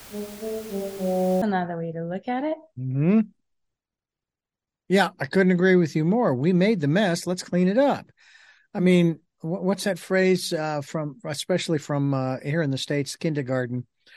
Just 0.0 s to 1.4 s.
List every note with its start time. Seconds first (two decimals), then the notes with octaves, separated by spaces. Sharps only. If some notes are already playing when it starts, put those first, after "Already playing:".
0.12 G#3
0.41 A3
0.70 G3
0.98 F#3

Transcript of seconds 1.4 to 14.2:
another way to look at it mm-hmm. Yeah, I couldn't agree with you more. We made the mess. Let's clean it up. I mean, what's that phrase uh, from, especially from uh, here in the States, kindergarten,